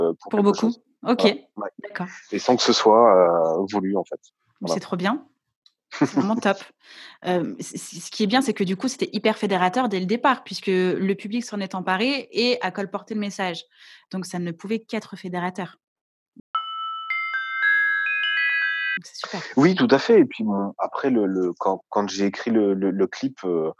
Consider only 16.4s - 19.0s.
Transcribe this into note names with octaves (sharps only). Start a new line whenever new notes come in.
E6
C7
G6
G#6
D#7
F#7
B6
G#6
G6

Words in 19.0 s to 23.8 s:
Oui, tout à fait. Et puis, après, le, quand, quand j'ai écrit le, le, clip,